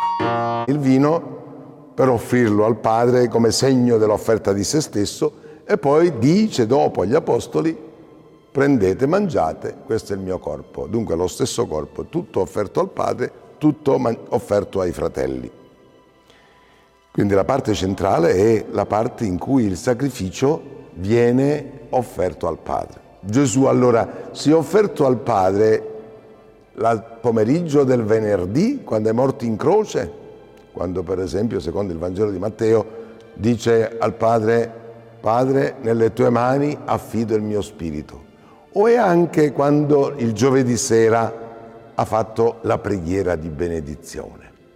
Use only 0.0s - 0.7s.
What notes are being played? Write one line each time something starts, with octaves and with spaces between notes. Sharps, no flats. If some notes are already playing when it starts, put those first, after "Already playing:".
Already playing: A#5 C#6
A#2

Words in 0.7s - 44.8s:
il vino per offrirlo al Padre come segno dell'offerta di se stesso e poi dice dopo agli Apostoli prendete, mangiate, questo è il mio corpo. Dunque lo stesso corpo, tutto offerto al Padre, tutto offerto ai fratelli. Quindi la parte centrale è la parte in cui il sacrificio viene offerto al Padre. Gesù allora si è offerto al Padre il pomeriggio del venerdì, quando è morto in croce, quando per esempio, secondo il Vangelo di Matteo, dice al Padre, Padre, nelle tue mani affido il mio spirito. O è anche quando il giovedì sera ha fatto la preghiera di benedizione.